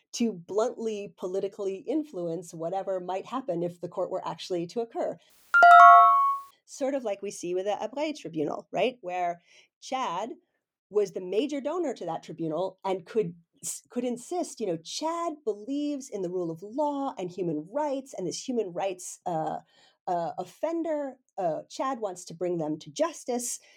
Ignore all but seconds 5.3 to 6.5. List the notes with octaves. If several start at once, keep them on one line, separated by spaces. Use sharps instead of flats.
F6
F5
E6
C#6